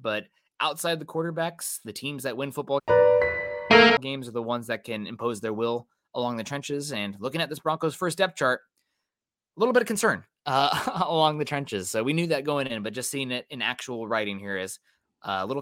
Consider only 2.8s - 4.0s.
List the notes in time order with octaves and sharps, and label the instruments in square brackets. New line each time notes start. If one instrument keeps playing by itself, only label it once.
[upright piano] B4 D5 A#5
B6
[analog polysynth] A3 A4 A#4 [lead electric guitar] A#3 [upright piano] E6 A#6 D#7